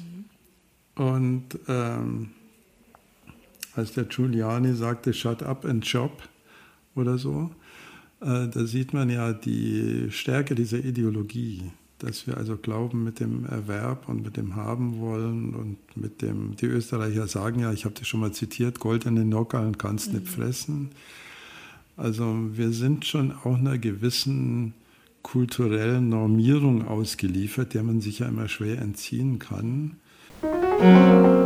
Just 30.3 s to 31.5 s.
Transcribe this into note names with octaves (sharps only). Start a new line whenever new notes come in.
D#4
F4
F#4
G#4
F#3 A#4
C#4
C4
A#3
C4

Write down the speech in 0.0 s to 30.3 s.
Mhm. Und ähm, als der Giuliani sagte, shut up and shop oder so, äh, da sieht man ja die Stärke dieser Ideologie, dass wir also glauben, mit dem Erwerb und mit dem Haben wollen und mit dem, die Österreicher sagen ja, ich habe das schon mal zitiert, goldene Nockerln kannst mhm. nicht fressen. Also wir sind schon auch einer gewissen kulturellen Normierung ausgeliefert, der man sich ja immer schwer entziehen kann.